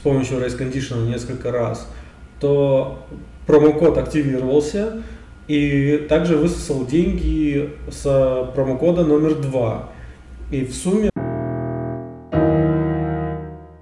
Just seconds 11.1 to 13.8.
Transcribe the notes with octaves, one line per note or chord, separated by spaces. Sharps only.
E1
D#2 D#3 E3 F#3 D#4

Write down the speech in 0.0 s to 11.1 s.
помощью Race Condition несколько раз, то промокод активировался и также высосал деньги с промокода номер два. И в сумме